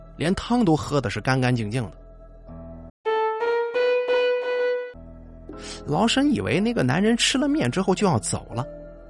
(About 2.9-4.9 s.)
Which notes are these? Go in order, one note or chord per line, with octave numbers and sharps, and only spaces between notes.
A4
A#4
B4
B4
B4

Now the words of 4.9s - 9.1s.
老沈以为那个男人吃了面之后就要走了，